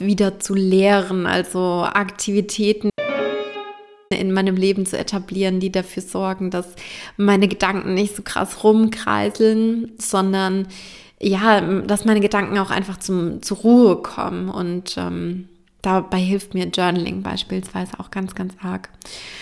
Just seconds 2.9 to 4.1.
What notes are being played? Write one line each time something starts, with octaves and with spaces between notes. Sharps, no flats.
D5
C#4
G#4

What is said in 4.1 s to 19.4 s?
in meinem Leben zu etablieren, die dafür sorgen, dass meine Gedanken nicht so krass rumkreiseln, sondern ja, dass meine Gedanken auch einfach zum, zur Ruhe kommen und ähm, Dabei hilft mir Journaling beispielsweise auch ganz, ganz arg.